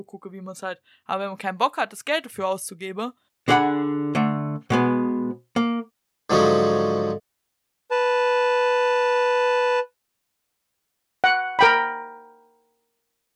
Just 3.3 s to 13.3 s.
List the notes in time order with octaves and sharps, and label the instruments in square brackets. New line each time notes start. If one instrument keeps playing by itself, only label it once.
[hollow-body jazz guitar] D3 D4 G#4 B4 F#5 B5
D3 A3
B2 G#3 B3
A#3
[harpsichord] G#2 D3 F3 F#3 G#3 C#4
[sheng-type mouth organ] B4 A5
[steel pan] F#5
A#4 G5 B5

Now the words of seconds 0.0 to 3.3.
gucken, wie man es halt, aber wenn man keinen Bock hat, das Geld dafür auszugeben,